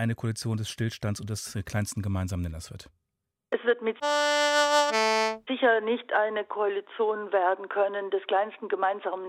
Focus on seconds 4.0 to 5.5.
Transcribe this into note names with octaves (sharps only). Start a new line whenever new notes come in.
D4
A3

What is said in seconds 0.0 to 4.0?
eine Koalition des Stillstands und des kleinsten gemeinsamen Nenners wird? Es wird mit